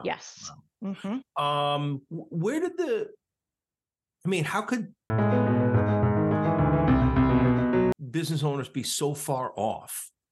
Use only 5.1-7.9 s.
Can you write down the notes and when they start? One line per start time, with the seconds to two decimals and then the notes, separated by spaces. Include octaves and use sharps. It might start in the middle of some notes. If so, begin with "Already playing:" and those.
Already playing: A2
5.18 G#3
5.32 B3
5.46 B2
5.60 B3
5.74 G#2
5.88 G#3
6.03 G#2
6.17 D#3
6.31 G#3
6.45 E3
6.59 D2
6.73 E3
6.87 C2
7.01 C2
7.16 C2
7.29 B2
7.45 B2
7.58 B2
7.73 F#3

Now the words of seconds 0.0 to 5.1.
Yes. Wow. Mm-hmm. Um, where did the I mean, how could